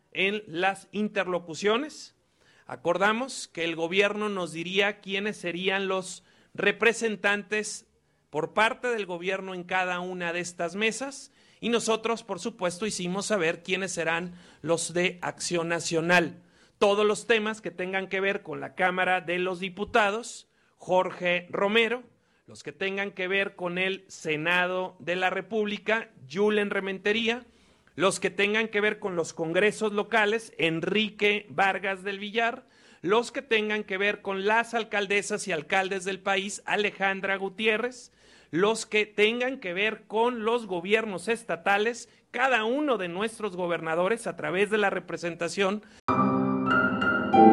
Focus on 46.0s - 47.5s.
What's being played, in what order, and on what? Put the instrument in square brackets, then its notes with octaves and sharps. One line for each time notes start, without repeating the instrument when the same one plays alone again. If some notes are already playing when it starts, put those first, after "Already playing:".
[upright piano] C3 G3 D6
E6
F6
F6
A2 F3 A3 G5